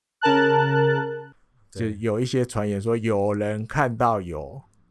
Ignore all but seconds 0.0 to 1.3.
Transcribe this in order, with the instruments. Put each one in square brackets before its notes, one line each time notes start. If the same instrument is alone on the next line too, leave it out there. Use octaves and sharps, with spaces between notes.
[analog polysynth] C#3 A#4 A5 F#6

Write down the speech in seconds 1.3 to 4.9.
就有一些传言说有人看到有